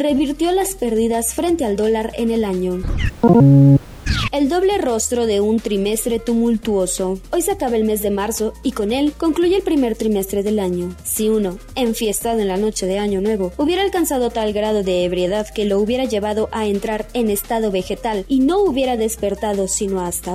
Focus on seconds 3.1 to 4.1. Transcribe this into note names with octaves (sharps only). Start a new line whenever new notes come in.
A#3
F3
A#3
C#3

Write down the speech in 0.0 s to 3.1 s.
revirtió las pérdidas frente al dólar en el año.